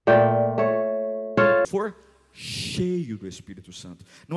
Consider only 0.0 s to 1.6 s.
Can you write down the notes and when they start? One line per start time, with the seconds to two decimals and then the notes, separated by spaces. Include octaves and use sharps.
0.07 A#2 A3 D5 G5
0.58 A3 C#5
1.37 F4 A4 C#5 F5